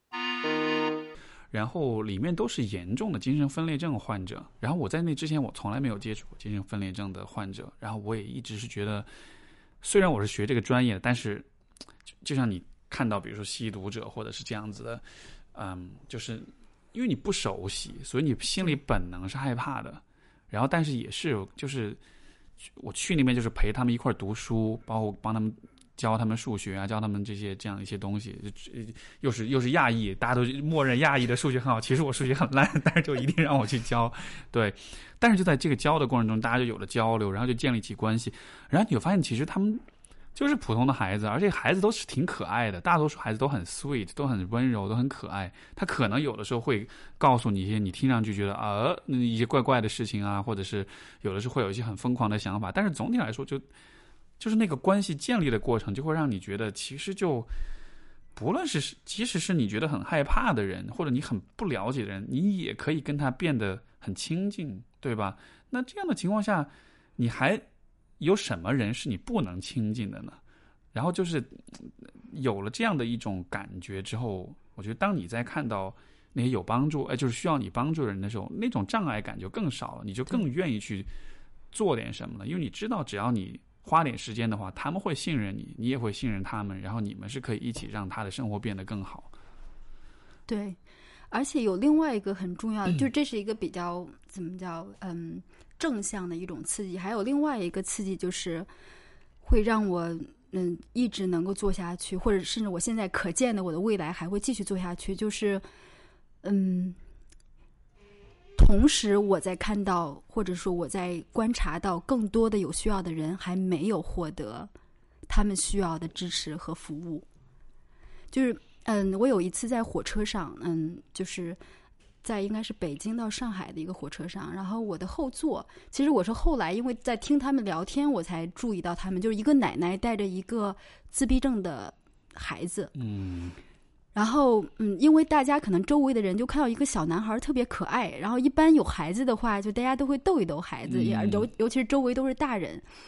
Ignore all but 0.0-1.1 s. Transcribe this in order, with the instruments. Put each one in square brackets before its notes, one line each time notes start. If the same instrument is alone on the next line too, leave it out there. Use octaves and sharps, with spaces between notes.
[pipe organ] B3 F4 A#5
[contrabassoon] D#3